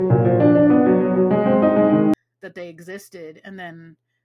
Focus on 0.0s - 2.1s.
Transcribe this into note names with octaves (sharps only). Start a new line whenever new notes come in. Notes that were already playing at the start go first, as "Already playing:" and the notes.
Already playing: F#3
A#2
F3
D4
D4
B3
F#3
F#3
F#3
G#3
C4
D#4
G#3
D#3